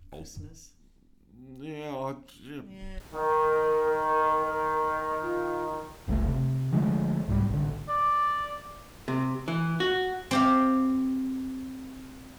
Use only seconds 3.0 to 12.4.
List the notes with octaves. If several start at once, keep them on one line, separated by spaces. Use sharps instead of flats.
D#3 A#4
F4
F#1 C#2 C#3 A3
C3
D3 F3 G#3 A3
C2 G#2 F#3 G3
A1 D3
D5
C3
E3
F#4
C4 G4 F5